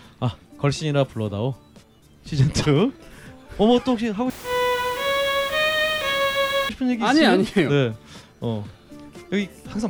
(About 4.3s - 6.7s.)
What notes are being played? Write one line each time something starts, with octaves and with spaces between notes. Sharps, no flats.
B4
C#5
D#5
C#5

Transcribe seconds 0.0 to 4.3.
아 걸신이라 불러다오 시즌 2 어머 또 혹시 하고